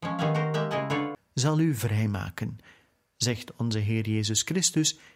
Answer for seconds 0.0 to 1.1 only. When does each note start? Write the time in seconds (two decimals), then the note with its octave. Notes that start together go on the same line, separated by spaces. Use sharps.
0.02 F3 G#3 C#4
0.19 D#3 B3 G4 G#4 E5 F5
0.34 F#4 G4 A#4 C5
0.54 G#3 A#3 G4 E5
0.71 C#3 G#3 E4 G#4 D#5 A5
0.90 D3 F4 A4 B4 C#5 D5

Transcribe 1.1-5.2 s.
zal u vrijmaken, zegt onze Heer Jezus Christus